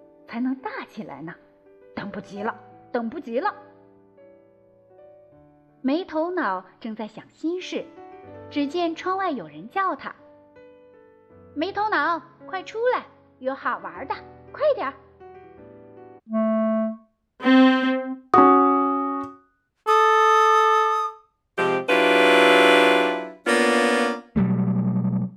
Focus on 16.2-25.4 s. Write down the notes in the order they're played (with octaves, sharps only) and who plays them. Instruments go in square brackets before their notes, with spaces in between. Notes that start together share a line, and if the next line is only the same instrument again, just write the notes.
[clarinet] A3
[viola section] C4
[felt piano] C#4 F#4 [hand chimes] D#6
[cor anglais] A4 [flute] D#6
[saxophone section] C3 F3 G#3 C4 G4
F#3 D4 E4 F4 G4 B4
A#3 B3 C#4 D4 F4
[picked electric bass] B2 F#3 G3 A3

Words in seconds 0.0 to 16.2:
才能大起来呢？等不及了，等不及了！”没头脑正在想心事，只见窗外有人叫他。没头脑，快出来！有好玩的，快点儿！